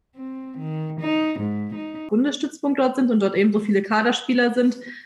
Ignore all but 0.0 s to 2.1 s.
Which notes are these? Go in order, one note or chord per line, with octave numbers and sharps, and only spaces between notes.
C4
D#3
D#4
G#2
D#4